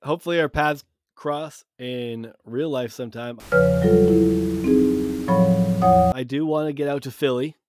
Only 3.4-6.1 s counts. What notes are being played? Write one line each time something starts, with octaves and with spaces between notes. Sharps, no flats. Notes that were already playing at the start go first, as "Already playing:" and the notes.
E2 C#3 F3 B4 C#5 F6
F#3 G3 F4 A4
E4
C4 D#4 G#4
A2 F3 F#3 C#5 B5
E2 F3 C#5 F#5 D#6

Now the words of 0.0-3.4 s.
Hopefully our paths cross in real life sometime.